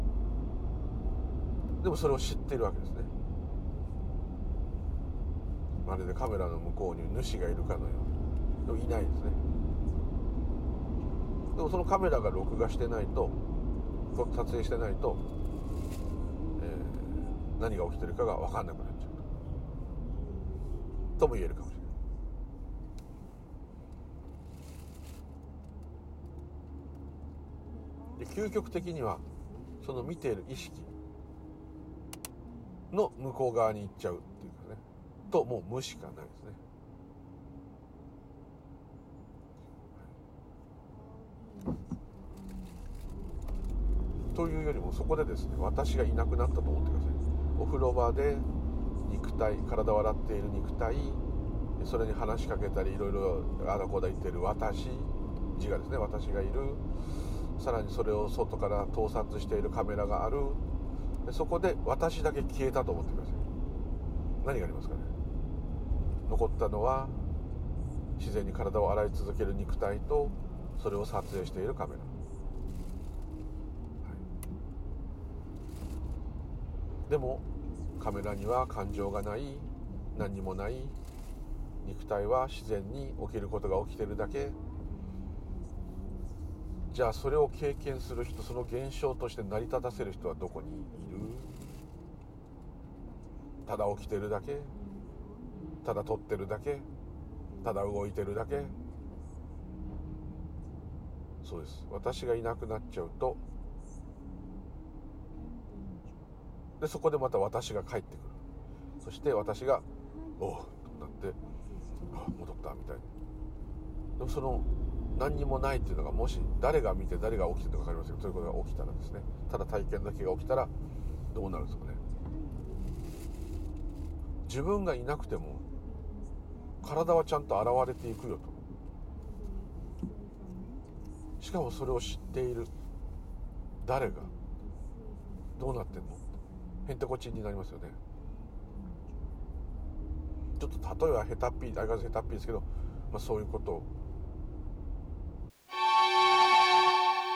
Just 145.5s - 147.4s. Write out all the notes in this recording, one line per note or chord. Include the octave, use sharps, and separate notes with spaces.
F#4 G5 A5 C#6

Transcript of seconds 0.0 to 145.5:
でもそれを知ってるわけですね。まるでカメラの向こうに主がいるかのように。でもいないですね。でもそのカメラが録画してないと撮影してないと、えー、何が起きてるかが分かんなくなっちゃう。とも言えるかもしれない。で究極的にはその見ている意識の向こう側に行っちゃうっていうかね。ともう無しかないですね。というよりもそこでですね私がいなくなったと思ってください。お風呂場で肉体体を洗っている肉体それに話しかけたりいろいろあだこだ言っている私自我ですね。私がいる。さらにそれを外から盗撮しているカメラがある。そこで私だけ消えたと思ってください。何がありますかね。残ったのは自然に体を洗い続ける肉体とそれを撮影しているカメラ、はい、でもカメラには感情がない何にもない肉体は自然に起きることが起きてるだけ。じゃあそれを経験する人その現象として成り立たせる人はどこにいる？ただ起きてるだけ。ただ撮ってるだけただ動いてるだけ。そうです。私がいなくなっちゃうとでそこでまた私が帰ってくる。そして私が「おう」となって「あ戻った」みたいな。でもその何にもないっていうのがもし誰が見て誰が起きてるか分かりませんけどそういうことが起きたらですね。ただ体験だけが起きたらどうなるんですかね。自分がいなくても体はちゃんと現れていくよと。しかもそれを知っている。誰が？どうなってんの？へんてこちんになりますよね。ちょっと例えはヘタッピー相変わらずヘタッピーですけど、まあ、そういうことを。